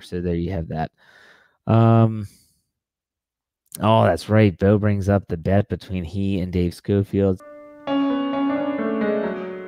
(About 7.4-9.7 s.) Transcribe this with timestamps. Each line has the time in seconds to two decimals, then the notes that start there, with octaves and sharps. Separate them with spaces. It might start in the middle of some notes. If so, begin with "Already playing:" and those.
Already playing: D4
7.87 C#4
8.10 B3
8.33 C#4
8.50 D4
8.56 C#4
8.78 A3
9.01 G#3
9.23 F#3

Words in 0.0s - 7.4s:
So there you have that. Um, oh, that's right. Bo brings up the bet between he and Dave Schofield.